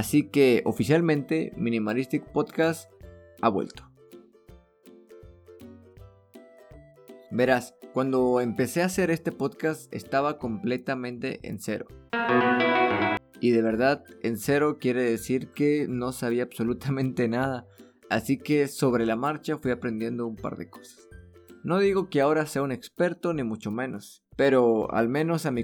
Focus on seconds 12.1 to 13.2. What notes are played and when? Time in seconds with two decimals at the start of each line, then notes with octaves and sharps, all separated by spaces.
12.13 A#3
12.29 B2
12.41 B3
12.60 E4
12.75 F#4
12.90 G#2
13.02 E4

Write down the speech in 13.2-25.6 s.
Y de verdad, en cero quiere decir que no sabía absolutamente nada. Así que sobre la marcha fui aprendiendo un par de cosas. No digo que ahora sea un experto ni mucho menos, pero al menos a mi